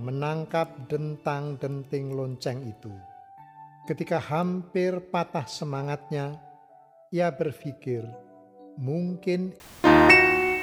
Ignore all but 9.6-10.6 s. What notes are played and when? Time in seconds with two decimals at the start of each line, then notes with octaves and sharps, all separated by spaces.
9.84 D#2 D#4 F4
10.09 F#4 A#6 C#7 E7